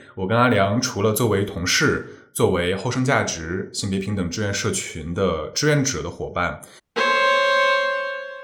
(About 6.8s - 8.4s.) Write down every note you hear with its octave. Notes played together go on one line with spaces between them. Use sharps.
C5 C#5